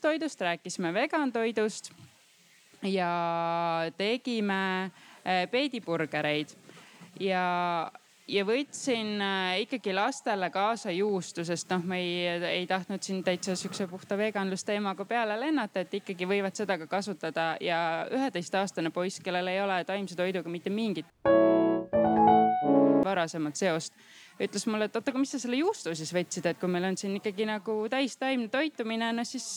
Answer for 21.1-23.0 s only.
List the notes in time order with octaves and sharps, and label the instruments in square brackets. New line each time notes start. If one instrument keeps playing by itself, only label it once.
[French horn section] B2 F#3 A3 E4 [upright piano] C#5
[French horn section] A2 E3 A3 [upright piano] D5
[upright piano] F#5
G#5
F#5
[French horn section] D3 G#3 C#4 E4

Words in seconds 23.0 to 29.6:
varasemat seost ütles mulle, et oota, aga mis sa selle juustu siis võtsid, et kui meil on siin ikkagi nagu täistaimne toitumine, no siis